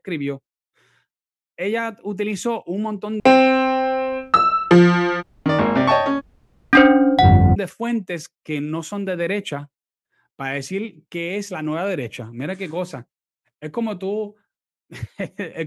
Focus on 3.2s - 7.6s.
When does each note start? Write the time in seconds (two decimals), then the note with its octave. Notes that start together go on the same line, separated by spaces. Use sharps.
3.25 C4
4.34 E6
4.71 F3
5.46 D#3 D5
5.59 G#1 A#3
5.76 C3 D5
5.87 C#5 D#5 G5 A5 C#6
6.06 C#4
6.73 C#4 D4 C5
7.19 G1 F2 F#5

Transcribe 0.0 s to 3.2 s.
escribió. Ella utilizó un montón